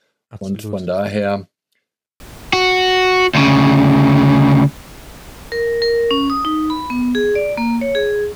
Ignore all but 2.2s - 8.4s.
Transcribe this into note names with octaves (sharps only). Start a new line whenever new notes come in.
F#4
D2 C#3
A#4
A#4
C#4
D#6
D#4
B5
B3
G#4
D5
A#3
C#5
G#4